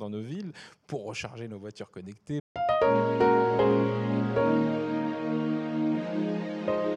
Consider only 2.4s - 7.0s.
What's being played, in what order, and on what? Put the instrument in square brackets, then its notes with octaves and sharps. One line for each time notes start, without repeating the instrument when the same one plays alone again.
[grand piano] F5
D#5
[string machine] A#2 G#3 C#4 [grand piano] A#4 C#5
[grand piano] F#4 A#4
G#4 C5
[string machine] D#3 A#3 D#4 [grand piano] A#4 C#5
[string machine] F3 G#3 D#4
[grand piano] C5 D#5